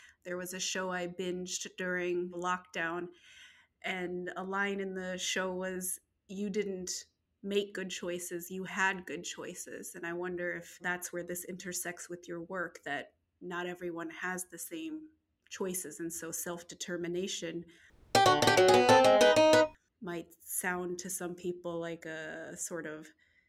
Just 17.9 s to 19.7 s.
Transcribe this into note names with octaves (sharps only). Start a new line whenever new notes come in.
G4
D3 F#4
D3
G4
F#3
G#4
B3
C4 A4
G#3
D#4 B4
D#4
B4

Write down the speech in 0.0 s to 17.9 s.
There was a show I binged during lockdown, and a line in the show was, You didn't make good choices, you had good choices. And I wonder if that's where this intersects with your work that not everyone has the same choices. And so self determination